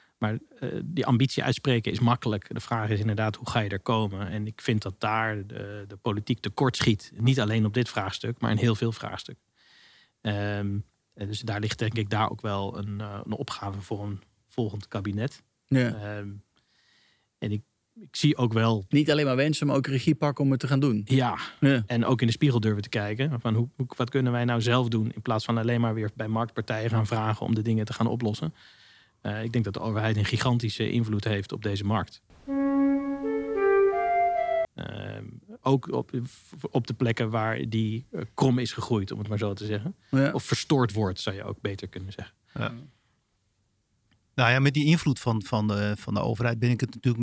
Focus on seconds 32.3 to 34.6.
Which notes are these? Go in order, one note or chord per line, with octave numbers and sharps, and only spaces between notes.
C#4
A4
G4
F5
E5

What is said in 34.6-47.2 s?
Ehm, ook op, op de plekken waar die eh, krom is gegroeid, om het maar zo te zeggen. Ja. Of verstoord wordt, zou je ook beter kunnen zeggen. Nou ja, met die invloed van, van, de, van de overheid ben ik het natuurlijk